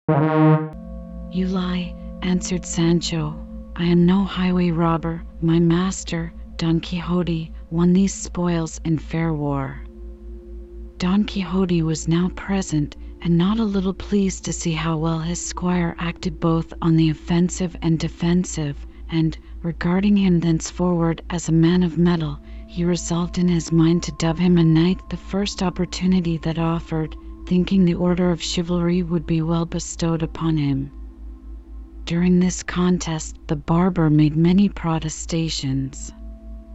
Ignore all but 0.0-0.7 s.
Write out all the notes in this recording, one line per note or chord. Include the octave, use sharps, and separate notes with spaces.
D#3
C#3
D#3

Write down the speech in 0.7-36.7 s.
You lie, answered Sancho. I am no highway robber. My master, Don Quixote, won these spoils in fair war. Don Quixote was now present, and not a little pleased to see how well his squire acted both on the offensive and defensive, and, regarding him thenceforward as a man of mettle, he resolved in his mind to dub him a knight the first opportunity that offered, thinking the order of chivalry would be well bestowed upon him. During this contest the barber made many protestations.